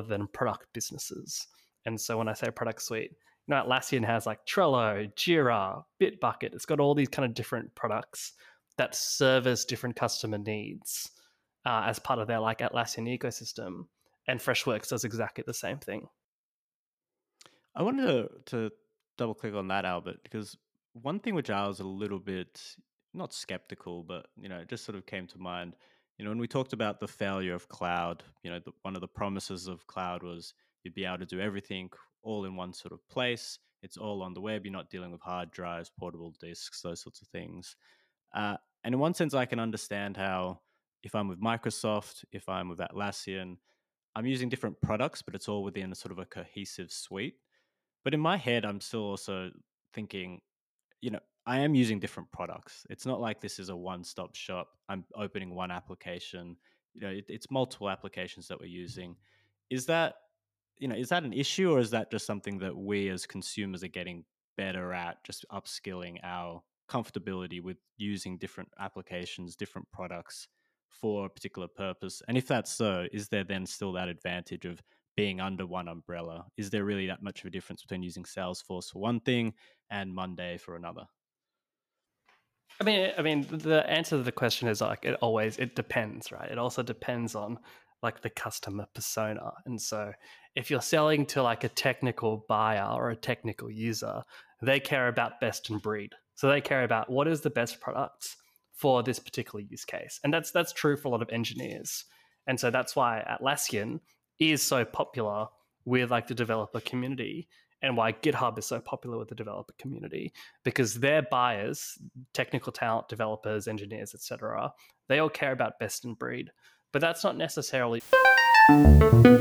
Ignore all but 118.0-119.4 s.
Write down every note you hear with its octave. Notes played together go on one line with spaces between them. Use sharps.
C5
G5
A#5
A5
D3
D2
A3
A#2
B3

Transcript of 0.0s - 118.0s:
than product businesses. And so when I say product suite, you know, Atlassian has like Trello, Jira, Bitbucket. It's got all these kind of different products that service different customer needs uh, as part of their like Atlassian ecosystem. And Freshworks does exactly the same thing. I wanted to, to double click on that, Albert, because one thing which I was a little bit not skeptical, but you know, it just sort of came to mind. You know, when we talked about the failure of cloud, you know, the, one of the promises of cloud was you'd be able to do everything all in one sort of place. It's all on the web. You're not dealing with hard drives, portable disks, those sorts of things. Uh, and in one sense, I can understand how if I'm with Microsoft, if I'm with Atlassian, I'm using different products, but it's all within a sort of a cohesive suite. But in my head, I'm still also thinking, you know, I am using different products. It's not like this is a one-stop shop. I'm opening one application. You know, it, it's multiple applications that we're using. Is that you know, is that an issue, or is that just something that we as consumers are getting better at, just upskilling our comfortability with using different applications, different products for a particular purpose? And if that's so, is there then still that advantage of being under one umbrella? Is there really that much of a difference between using Salesforce for one thing and Monday for another? I mean, I mean, the answer to the question is like it always it depends, right? It also depends on like the customer persona. And so, if you're selling to like a technical buyer or a technical user, they care about best in breed. So they care about what is the best product for this particular use case, and that's that's true for a lot of engineers. And so that's why Atlassian is so popular with like the developer community and why GitHub is so popular with the developer community because their buyers, technical talent, developers, engineers, etc., they all care about best in breed. But that's not necessarily